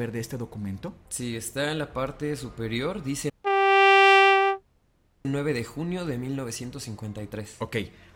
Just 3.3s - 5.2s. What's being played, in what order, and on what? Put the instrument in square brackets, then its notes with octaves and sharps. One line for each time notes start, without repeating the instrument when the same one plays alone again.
[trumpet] G4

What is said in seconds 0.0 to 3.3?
ver de este documento? Sí, está en la parte superior, dice